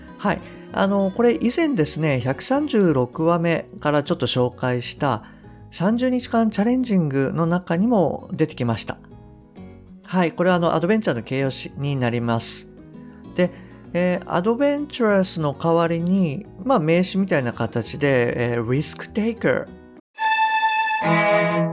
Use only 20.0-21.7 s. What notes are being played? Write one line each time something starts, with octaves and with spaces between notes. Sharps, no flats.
A5
E3 G#3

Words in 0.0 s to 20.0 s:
はい。あの、これ以前ですね、136話目からちょっと紹介した 30日間チャレンジングの中にも出てきました。はい。これはあの、アドベンチャーの形容詞になります。で、えー、アドベンチャラスの代わりに、まあ、名詞みたいな形で、えー、リスクテイカー